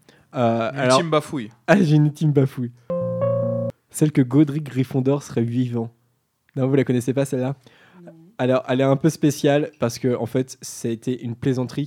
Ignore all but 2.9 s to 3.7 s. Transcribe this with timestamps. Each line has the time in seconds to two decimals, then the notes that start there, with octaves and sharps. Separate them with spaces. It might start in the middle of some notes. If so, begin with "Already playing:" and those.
Already playing: F3 C5
3.01 A#2
3.22 A#2 C#5
3.42 A#3